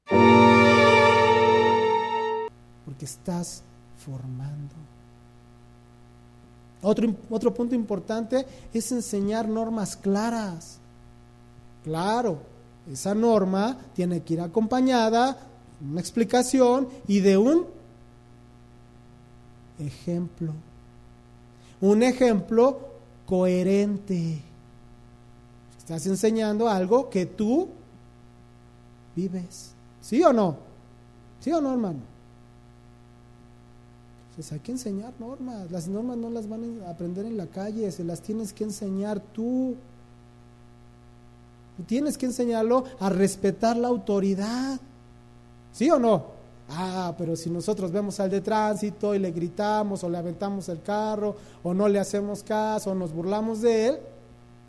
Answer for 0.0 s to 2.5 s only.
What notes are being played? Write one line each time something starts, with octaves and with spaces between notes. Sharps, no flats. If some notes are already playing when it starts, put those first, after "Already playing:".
G2 A#2 G3 A4 A#4 D5 A#5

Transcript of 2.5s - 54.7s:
porque estás formando. Otro, otro punto importante es enseñar normas claras. Claro, esa norma tiene que ir acompañada de una explicación y de un ejemplo. Un ejemplo coherente. Estás enseñando algo que tú vives. ¿Sí o no? ¿Sí o no, hermano? Pues hay que enseñar normas. Las normas no las van a aprender en la calle, se las tienes que enseñar tú. Tienes que enseñarlo a respetar la autoridad. ¿Sí o no? Ah, pero si nosotros vemos al de tránsito y le gritamos o le aventamos el carro o no le hacemos caso o nos burlamos de él,